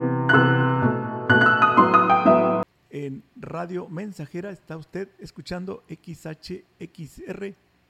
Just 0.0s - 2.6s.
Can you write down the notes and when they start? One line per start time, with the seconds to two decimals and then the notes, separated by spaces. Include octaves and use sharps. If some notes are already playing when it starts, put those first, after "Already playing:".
Already playing: C3 E3 B3
0.29 F#6
0.33 C3 E3 B3 E6
0.82 B2 A3
1.29 B2 F#6
1.34 A3
1.41 F#6
1.46 E6
1.62 D#6
1.77 A2 F#3 B3 C6
1.94 D#6
2.09 G5
2.25 A2 F#3 B3 E5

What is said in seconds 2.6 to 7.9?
en Radio Mensajera. Está usted escuchando XHXR